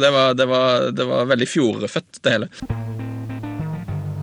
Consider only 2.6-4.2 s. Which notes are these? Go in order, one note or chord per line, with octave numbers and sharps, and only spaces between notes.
C4
A2 A#3
C4
C4
D4
D#3
F3
G2 D3 D#3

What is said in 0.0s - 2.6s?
Så det var, det var, det var veldig fjordfødt, det hele.